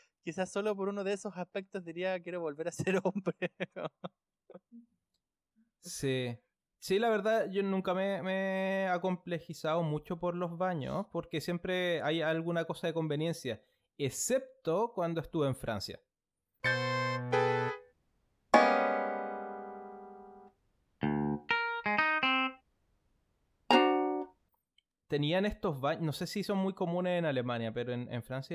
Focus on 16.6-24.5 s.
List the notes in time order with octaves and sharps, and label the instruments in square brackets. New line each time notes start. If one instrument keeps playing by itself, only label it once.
[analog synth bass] B2 [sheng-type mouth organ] C5 C6 [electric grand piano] G6 A6 C#7
[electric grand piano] G#4 B4 G5 [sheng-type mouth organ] A4
[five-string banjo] G3 G#3 A#3 B3 C#4
[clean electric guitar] D2
A#4
G#3
D#4
C4
[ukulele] D4 F#4 C5 A#5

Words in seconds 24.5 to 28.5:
Tenían estos baños, no sé si son muy comunes en Alemania, pero en, en Francia